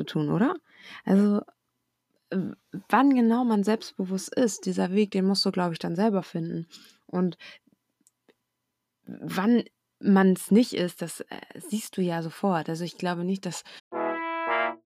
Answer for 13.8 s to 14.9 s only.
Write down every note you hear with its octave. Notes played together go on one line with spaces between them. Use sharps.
B2 G#3 E4
A#2 A#3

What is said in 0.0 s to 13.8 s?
tun, oder? Also wann genau man selbstbewusst ist, dieser Weg, den musst du, glaube ich, dann selber finden. Und wann man es nicht ist, das äh, siehst du ja sofort. Also ich glaube nicht, dass